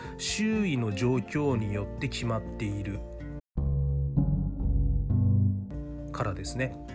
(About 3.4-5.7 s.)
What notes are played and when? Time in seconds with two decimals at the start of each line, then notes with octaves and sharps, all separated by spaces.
3.57 C#2
4.16 G1 D3 F#3 C#4
4.59 G1 C#2
5.10 G2 B2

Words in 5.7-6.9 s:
からですね。